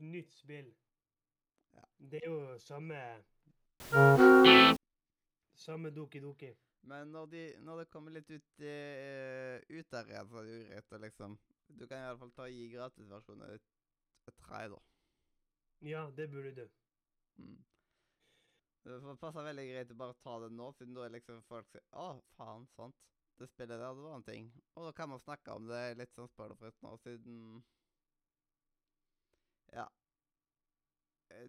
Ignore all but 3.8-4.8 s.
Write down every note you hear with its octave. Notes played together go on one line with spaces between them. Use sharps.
C#3 A#4
C4 F#4 A#4
E3 A3 A4